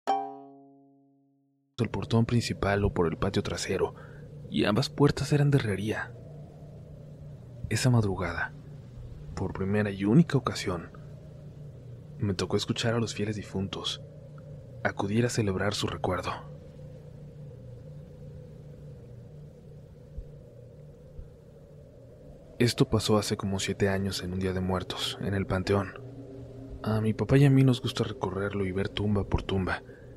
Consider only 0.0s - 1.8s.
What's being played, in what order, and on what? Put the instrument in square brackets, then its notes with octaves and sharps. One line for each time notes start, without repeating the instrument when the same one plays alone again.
[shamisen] C#3 G5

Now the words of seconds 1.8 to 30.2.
del portón principal o por el patio trasero, y ambas puertas eran de herrería. Esa madrugada, por primera y única ocasión, me tocó escuchar a los fieles difuntos acudir a celebrar su recuerdo. Esto pasó hace como siete años en un día de muertos, en el Panteón. A mi papá y a mí nos gusta recorrerlo y ver tumba por tumba,